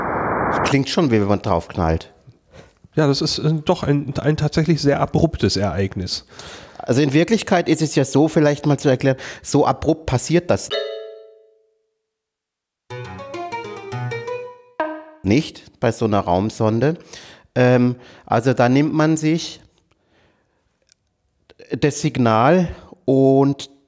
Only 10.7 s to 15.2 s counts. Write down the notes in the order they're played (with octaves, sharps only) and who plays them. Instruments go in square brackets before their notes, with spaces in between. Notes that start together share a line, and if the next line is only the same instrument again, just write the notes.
[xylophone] G#4 A4 C#5 D5 E5
[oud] B2
F#2
C#4
F4
A#4
G#3
G4
B2
A#4
B4
[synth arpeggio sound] D#4